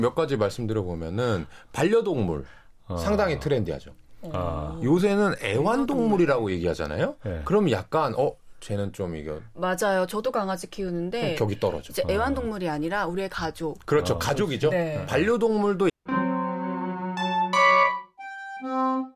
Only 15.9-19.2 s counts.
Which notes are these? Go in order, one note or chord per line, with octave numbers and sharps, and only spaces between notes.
F#3 C4
A5
C#5 B5 D6
G5
C4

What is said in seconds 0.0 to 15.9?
몇 가지 말씀드려보면은, 반려동물. 어. 상당히 trendy하죠. 아. 요새는 애완동물이라고 얘기하잖아요. 네. 그럼 약간 어 쟤는 좀 이거 맞아요. 저도 강아지 키우는데 격이 떨어져. 이제 애완동물이 아니라 우리의 가족. 그렇죠. 어, 가족이죠. 네. 반려동물도